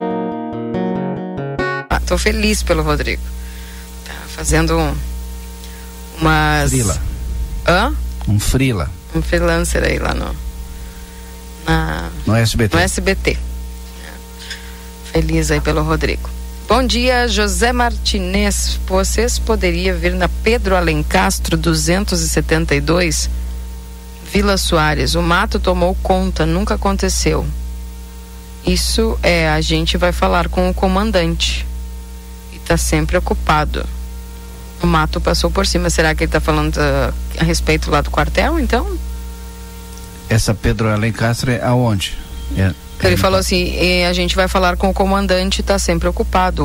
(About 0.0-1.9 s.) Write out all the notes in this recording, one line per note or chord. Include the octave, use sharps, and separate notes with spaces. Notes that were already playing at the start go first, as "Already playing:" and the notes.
Already playing: F#3 A#3 D#4
A#2
A#2
A#2
F#3
C#3
F#3
C#3
C#3 C#4 F#4